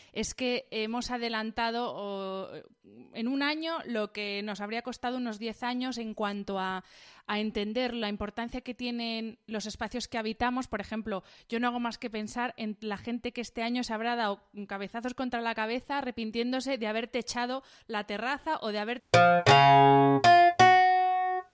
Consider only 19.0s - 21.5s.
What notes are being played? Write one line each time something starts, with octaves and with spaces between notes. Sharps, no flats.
F3
C#3 C#4 F5
F4
F#4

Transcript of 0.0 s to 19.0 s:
es que hemos adelantado en un año lo que nos habría costado unos 10 años en cuanto a, entender la importancia que tienen los espacios que habitamos. Por ejemplo, yo no hago más que pensar en la gente que este año se habrá dado cabezazos contra la cabeza arrepintiéndose de haber techado la terraza o de haber